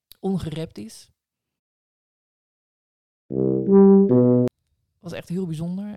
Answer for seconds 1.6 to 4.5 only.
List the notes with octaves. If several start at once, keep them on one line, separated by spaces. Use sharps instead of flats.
C2
G3
B2